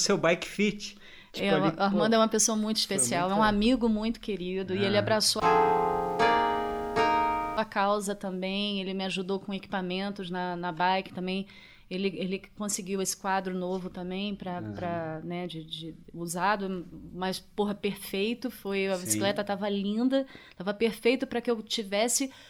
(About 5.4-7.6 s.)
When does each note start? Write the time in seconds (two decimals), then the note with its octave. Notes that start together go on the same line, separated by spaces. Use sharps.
5.42 D3 F3 C4 D#4 G#4
6.19 A#3 D#4 G#4 D5
6.96 A#3 D#4 A#4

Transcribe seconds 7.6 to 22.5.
a causa também, ele me ajudou com equipamentos na, na bike também. Ele, ele conseguiu esse quadro novo também para uhum. né, de, de, usado, mas porra perfeito. Foi a Sim. bicicleta estava linda, estava perfeito para que eu tivesse